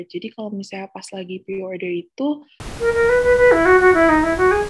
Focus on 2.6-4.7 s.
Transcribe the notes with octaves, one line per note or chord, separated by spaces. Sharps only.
A#4
A#4
B4
B4
B4
E4
F#4
F#4
E4
D#4
E4
F#4
G#4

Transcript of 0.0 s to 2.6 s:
Jadi kalau misalnya pas lagi pre-order itu